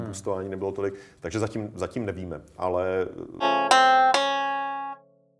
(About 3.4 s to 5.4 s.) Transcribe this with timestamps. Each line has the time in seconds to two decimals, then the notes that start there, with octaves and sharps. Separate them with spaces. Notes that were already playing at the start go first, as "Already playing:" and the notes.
Already playing: C#3 F3 A3 C#4
3.71 C4
4.14 C#4